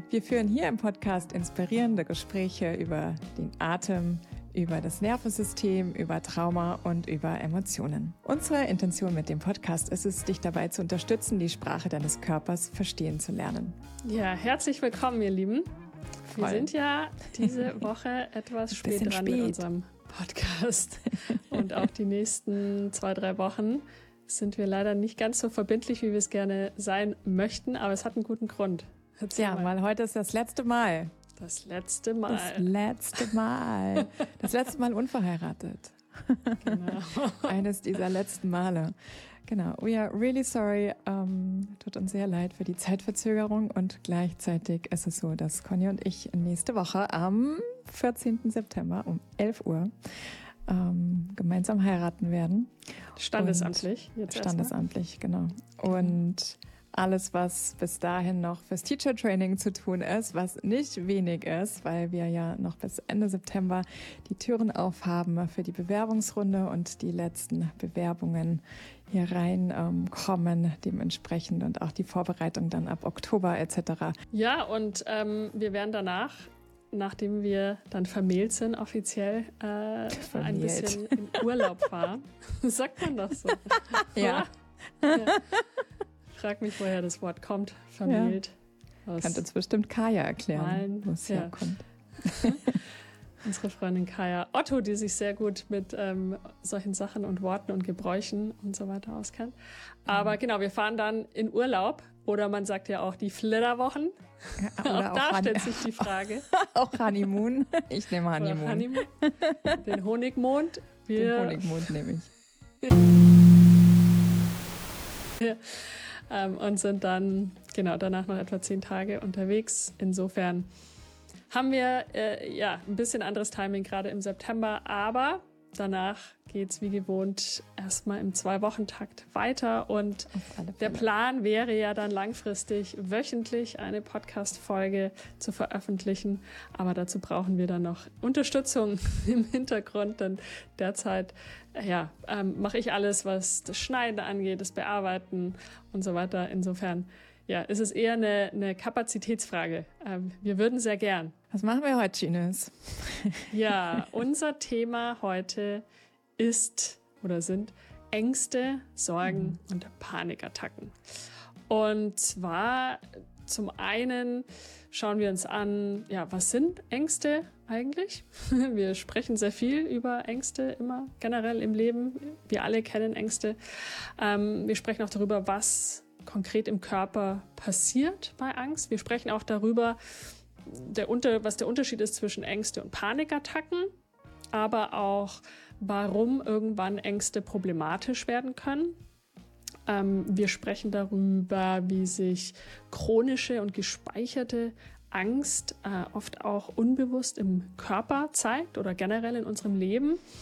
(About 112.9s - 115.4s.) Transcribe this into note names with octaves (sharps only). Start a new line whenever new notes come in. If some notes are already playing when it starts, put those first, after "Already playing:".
A2 F3